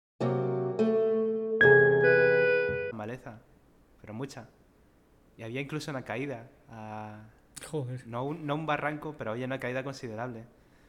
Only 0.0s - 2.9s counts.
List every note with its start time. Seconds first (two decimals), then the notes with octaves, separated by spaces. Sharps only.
0.20 C3 F#3 A#3
0.79 A3
1.61 E2 C3 G#4 G#6
2.04 B4